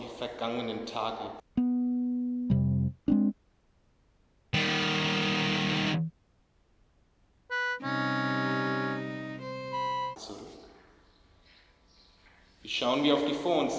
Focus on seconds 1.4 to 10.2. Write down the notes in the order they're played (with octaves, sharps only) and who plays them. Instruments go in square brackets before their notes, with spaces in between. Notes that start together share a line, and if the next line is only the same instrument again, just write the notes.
[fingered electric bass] B3
F2 C3 G3
G#3 C4 D4
[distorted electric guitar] D#3 G3
[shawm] B4
[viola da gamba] C3 G3 D#4 [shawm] C#4
[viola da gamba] C5
[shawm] B5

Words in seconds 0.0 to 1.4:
die vergangenen Tage